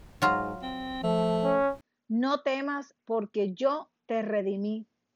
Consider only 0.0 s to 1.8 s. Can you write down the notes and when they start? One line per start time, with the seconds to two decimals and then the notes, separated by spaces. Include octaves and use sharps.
0.22 G#2 F#3 F4 A#5
0.62 C4
1.03 F3 A3
1.44 C#4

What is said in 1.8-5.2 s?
No temas porque yo te redimí,